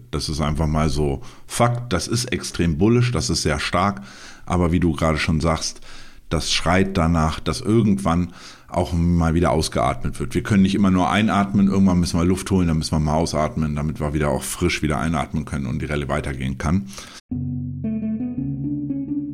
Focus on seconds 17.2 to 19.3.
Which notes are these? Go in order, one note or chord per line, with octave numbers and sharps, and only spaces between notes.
F#2 C#3 B3
A3
A3
B3
D2 C#3 C#4
D4
C#4
D4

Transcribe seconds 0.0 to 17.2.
Das ist einfach mal so Fakt. Das ist extrem bullisch, das ist sehr stark. Aber wie du gerade schon sagst, das schreit danach, dass irgendwann auch mal wieder ausgeatmet wird. Wir können nicht immer nur einatmen, irgendwann müssen wir Luft holen, dann müssen wir mal ausatmen, damit wir wieder auch frisch wieder einatmen können und die Relle weitergehen kann.